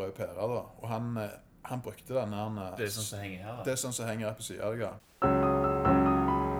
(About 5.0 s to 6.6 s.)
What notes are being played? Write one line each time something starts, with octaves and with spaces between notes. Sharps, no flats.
C#2 C#3 F#3 C#4 E6
D#6
E6
C#2 C#3 F#3 C#4 E6
D#6
B5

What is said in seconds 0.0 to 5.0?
rød pære. da. Og han, eh, han brukte den her eh, Det er sånn som henger her. Da. Det er sånn som henger her på sida ja.